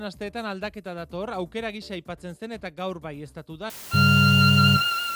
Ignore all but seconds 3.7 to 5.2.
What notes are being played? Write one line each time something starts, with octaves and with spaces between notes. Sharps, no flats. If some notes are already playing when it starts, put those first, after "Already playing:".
G2 C#3 G3 F6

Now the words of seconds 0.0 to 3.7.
asteetan aldaketa dator, aukera gisa aipatzen zen eta gaur bai estatu da